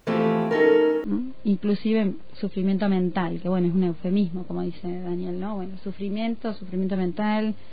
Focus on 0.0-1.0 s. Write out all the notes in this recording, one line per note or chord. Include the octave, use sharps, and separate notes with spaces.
E3 F3 A3 C4 G4
C#4 D#4 A4 A#4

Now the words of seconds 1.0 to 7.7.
inclusive sufrimiento mental, que bueno, es un eufemismo, como dice Daniel, ¿no? Bueno, sufrimiento, sufrimiento mental,